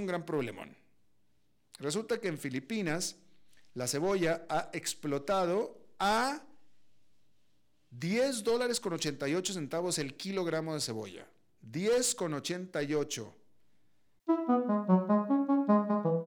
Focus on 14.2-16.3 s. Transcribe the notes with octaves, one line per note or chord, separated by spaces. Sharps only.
E4
B3
G#3
F#3
G#3
C#4
C#4
G#3
G#3
E3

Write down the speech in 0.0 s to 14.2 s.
un gran problemón. Resulta que en Filipinas la cebolla ha explotado a 10 dólares con 88 centavos el kilogramo de cebolla. 10 con 88.